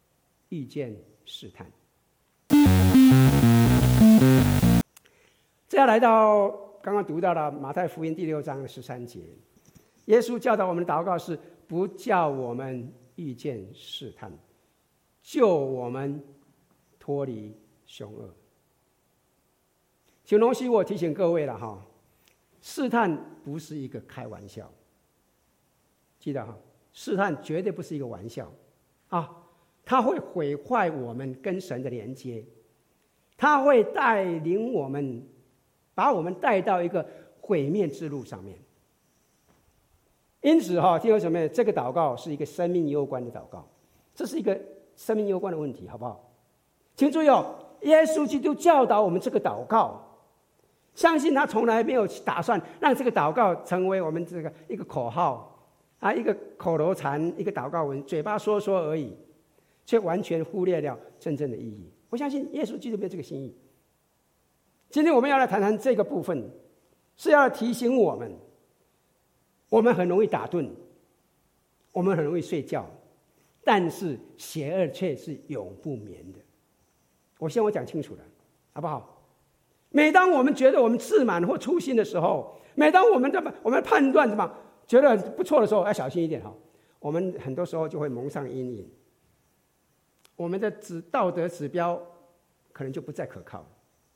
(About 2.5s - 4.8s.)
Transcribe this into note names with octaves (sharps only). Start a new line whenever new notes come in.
D4
F#2
C4
C3
C#2
A#2
B1
B1
A3
C3
G1
A#1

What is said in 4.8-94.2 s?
这要来到刚刚读到了马太福音第六章十三节，耶稣教导我们的祷告是不叫我们遇见试探，救我们脱离凶恶。请容许我提醒各位了哈，试探不是一个开玩笑，记得哈，试探绝对不是一个玩笑，啊，他会毁坏我们跟神的连接，他会带领我们，把我们带到一个毁灭之路上面。因此，哈，弟兄姊妹，这个祷告是一个生命攸关的祷告，这是一个生命攸关的问题，好不好？请注意哦，耶稣基督教导我们这个祷告。相信他从来没有打算让这个祷告成为我们这个一个口号啊，一个口头禅，一个祷告文，嘴巴说说而已，却完全忽略了真正的意义。我相信耶稣基督没有这个心意。今天我们要来谈谈这个部分，是要提醒我们，我们很容易打盹，我们很容易睡觉，但是邪恶却是永不眠的。我先我讲清楚了，好不好？每当我们觉得我们自满或粗心的时候，每当我们这么我们判断什么觉得不错的时候，要小心一点哈。我们很多时候就会蒙上阴影，我们的指道德指标可能就不再可靠。